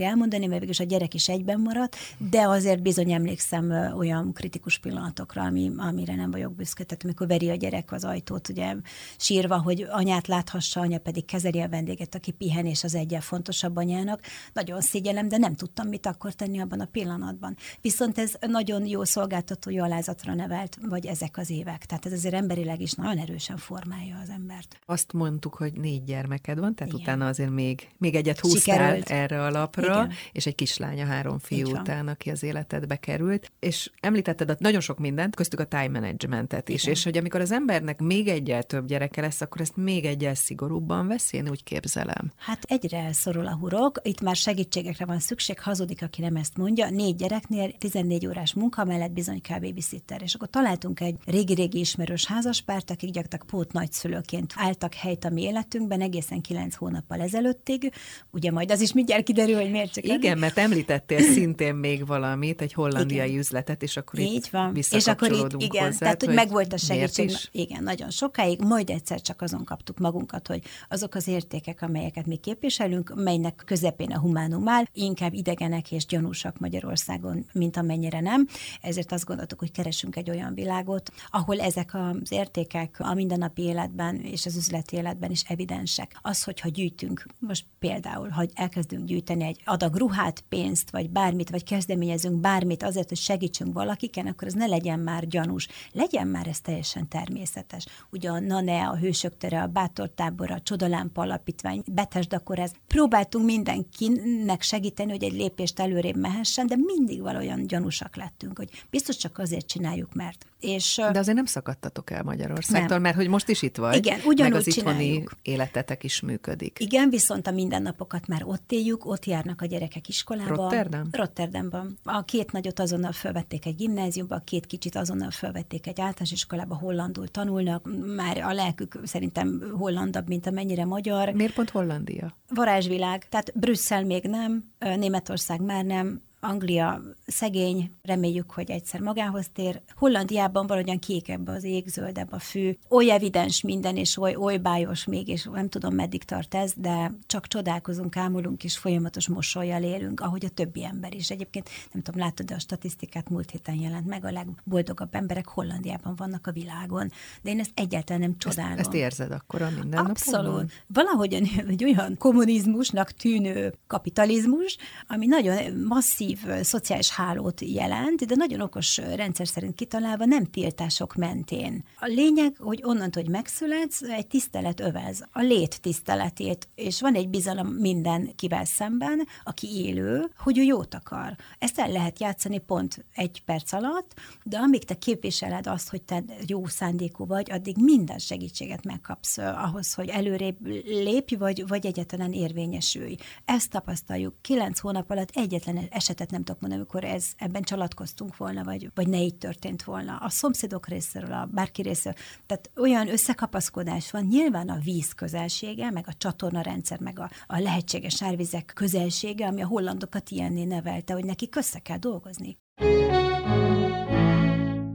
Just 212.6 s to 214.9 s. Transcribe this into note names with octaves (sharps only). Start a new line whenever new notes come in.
D2 C#3 E3 G#4
F#4
A1 A2 G#3 F#4
A1 A2 E3 C#4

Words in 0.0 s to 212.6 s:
elmondani, mert végülis a gyerek is egyben maradt, de azért bizony emlékszem olyan kritikus pillanatokra, ami, amire nem vagyok büszke. Tehát amikor veri a gyerek az ajtót, ugye sírva, hogy anyát láthassa, anya pedig kezeli a vendéget, aki pihen, és az egyen fontosabb anyának. Nagyon szégyellem, de nem tudtam mit akkor tenni abban a pillanatban. Viszont ez nagyon jó szolgáltatói alázatra nevelt, vagy ezek az évek. Tehát ez azért emberileg is nagyon erősen formálja az embert. Azt mondtuk, hogy négy gyermeked van, tehát Igen. utána azért még, még egyet húztál sikerült. erre a lapra, Igen. és egy kislánya három fiú után, aki az életedbe került. És említetted a nagyon sok mindent, köztük a time managementet is, Igen. és hogy amikor az embernek még egyel több gyereke lesz, akkor ezt még egyel szigorúbban veszi, én úgy képzelem. Hát egyre elszorul a hurok, itt már segítségekre van szükség, hazudik, aki nem ezt mondja. Négy gyereknél 14 órás munka mellett bizony kell babysitter. És akkor találtunk egy régi-régi ismerős házaspárt, akik gyaktak pót nagyszülőként álltak helyt a mi életünkben egészen kilenc hónappal ezelőttig. Ugye majd az is mindjárt kiderül, hogy miért csak Igen, mert említettél szintén még valamit, egy hollandiai igen. üzletet, és akkor így van. És akkor itt, igen, hozzá, tehát hogy megvolt a segítség. Igen, nagyon sokáig, majd egyszer csak azon kaptuk magunkat, hogy azok az értékek, amelyeket mi képviselünk, melynek közepén a humánum áll, inkább idegenek és gyanúsak Magyarországon, mint amennyire nem. Ezért azt gondoltuk, hogy keresünk egy olyan világot, ahol ezek az értékek a mindennapi életben és az üzleti életben is evidensek. Az, hogyha gyűjtünk, most például, hogy elkezdünk gyűjteni egy adag ruhát, pénzt, vagy bármit, vagy kezdeményezünk bármit azért, hogy segítsünk valakiken, akkor ez ne legyen már gyanús, legyen már ez teljesen természetes. Ugye a NANE, a Hősök tere, a Bátor tábor, a Csodalámpa alapítvány, Betesd, akkor ez próbáltunk mindenkinek segíteni, hogy egy lépést előrébb mehessen, de mindig valójában gyanúsak lettünk, hogy biztos csak azért csináljuk, mert. És, de azért nem szakadtatok el Magyarországtól, nem. mert hogy most is itt vagy, Igen, ugyanúgy meg az itthoni csináljuk. életetek is működik. Igen, viszont a mindennapokat már ott éljük, ott járnak a gyerekek iskolába. Rotterdam? Rotterdamban. A két nagyot azonnal felvették egy gimnáziumba, a két kicsit azonnal felvették egy általános iskolába, hollandul tanulnak, már a lelkük szerintem hollandabb, mint amennyire magyar. Miért pont Hollandia? Varázsvilág, tehát Brüsszel még nem, Németország már nem, Anglia szegény, reméljük, hogy egyszer magához tér. Hollandiában valahogyan kékebb az ég, zöldebb a fű. Oly evidens minden, és oly, oly bájos még, és nem tudom, meddig tart ez, de csak csodálkozunk, ámulunk, és folyamatos mosolyjal élünk, ahogy a többi ember is. Egyébként nem tudom, látod, de a statisztikát múlt héten jelent meg, a legboldogabb emberek Hollandiában vannak a világon. De én ezt egyáltalán nem csodálom. Ezt, ezt érzed akkor a minden Abszolút. Valahogyan egy olyan kommunizmusnak tűnő kapitalizmus, ami nagyon masszív masszív szociális hálót jelent, de nagyon okos rendszer szerint kitalálva nem tiltások mentén. A lényeg, hogy onnantól, hogy megszületsz, egy tisztelet övez, a lét tiszteletét, és van egy bizalom mindenkivel szemben, aki élő, hogy ő jót akar. Ezt el lehet játszani pont egy perc alatt, de amíg te képviseled azt, hogy te jó szándékú vagy, addig minden segítséget megkapsz ahhoz, hogy előrébb lépj, vagy, vagy egyetlen érvényesülj. Ezt tapasztaljuk. Kilenc hónap alatt egyetlen esetet esetet nem tudok mondani, amikor ez, ebben csalatkoztunk volna, vagy, vagy ne így történt volna. A szomszédok részéről, a bárki részéről. Tehát olyan összekapaszkodás van, nyilván a víz közelsége, meg a csatorna rendszer, meg a, a lehetséges árvizek közelsége, ami a hollandokat ilyenné nevelte, hogy neki össze kell dolgozni.